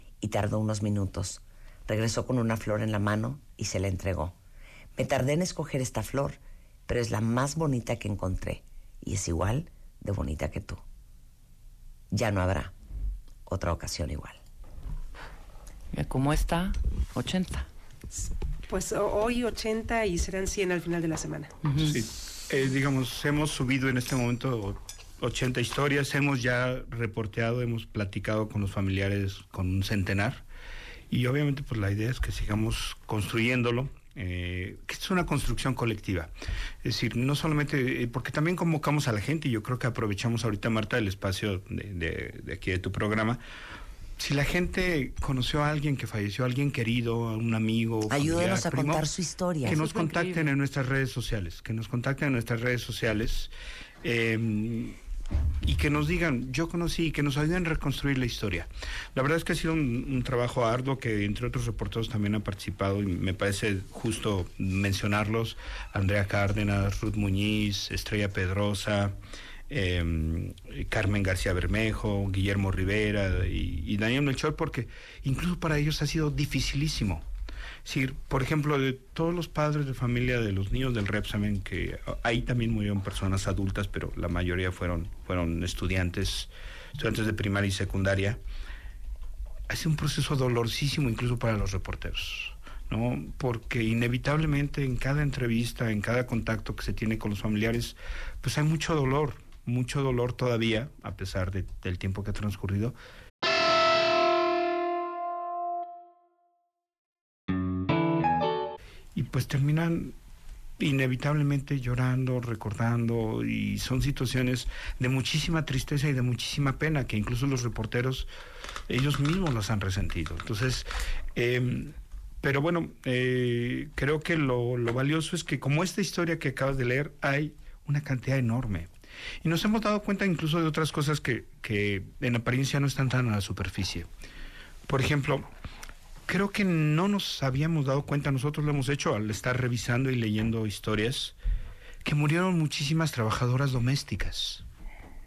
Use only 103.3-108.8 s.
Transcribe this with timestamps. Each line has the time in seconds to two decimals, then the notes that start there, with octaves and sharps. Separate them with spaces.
103.43 F4 E5
107.49 F#2
107.89 D3 E3 D4 E4
108.20 E2 G#5
108.41 F#4 A4 D5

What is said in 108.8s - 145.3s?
y pues terminan inevitablemente llorando, recordando, y son situaciones de muchísima tristeza y de muchísima pena, que incluso los reporteros, ellos mismos las han resentido. Entonces, eh, pero bueno, eh, creo que lo, lo valioso es que como esta historia que acabas de leer, hay una cantidad enorme. Y nos hemos dado cuenta incluso de otras cosas que, que en apariencia no están tan a la superficie. Por ejemplo, creo que no nos habíamos dado cuenta, nosotros lo hemos hecho al estar revisando y leyendo historias, que murieron muchísimas trabajadoras domésticas.